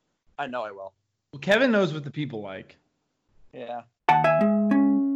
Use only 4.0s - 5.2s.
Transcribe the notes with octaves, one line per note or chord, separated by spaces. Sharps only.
D#2 F#5 A5
E5 G#5
G#3
C#4